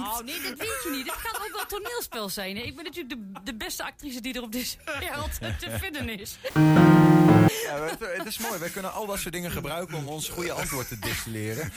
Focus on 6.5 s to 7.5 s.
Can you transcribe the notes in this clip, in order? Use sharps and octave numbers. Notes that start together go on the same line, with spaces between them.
D#3
F3
A2